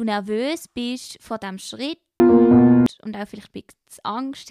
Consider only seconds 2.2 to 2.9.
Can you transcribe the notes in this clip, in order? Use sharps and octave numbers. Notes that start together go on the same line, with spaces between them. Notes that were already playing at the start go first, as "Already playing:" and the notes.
Already playing: B3 F4
A#3
B2